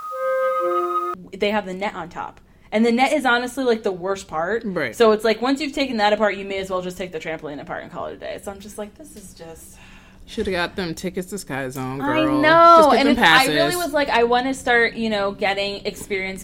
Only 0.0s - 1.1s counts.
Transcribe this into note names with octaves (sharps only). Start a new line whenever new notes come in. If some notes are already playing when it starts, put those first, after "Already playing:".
Already playing: D#6
C5
F4